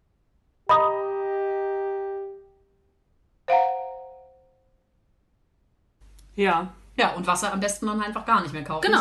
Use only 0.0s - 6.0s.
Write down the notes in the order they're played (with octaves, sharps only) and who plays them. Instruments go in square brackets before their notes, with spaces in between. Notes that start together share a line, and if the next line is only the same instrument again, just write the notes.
[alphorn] G4 [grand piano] D#5 A#5 [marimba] B5 D#6
[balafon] C5 F5 F#5 A#5